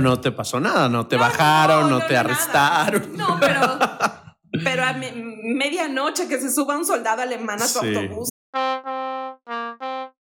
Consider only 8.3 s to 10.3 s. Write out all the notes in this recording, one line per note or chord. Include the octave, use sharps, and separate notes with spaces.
C4
C4
A#3
C4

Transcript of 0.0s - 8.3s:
no te pasó nada, no te No, bajaron, no, no, te nada. arrestaron. No, pero, pero a me- medianoche que se suba un soldado alemán a tu Sí, autobús.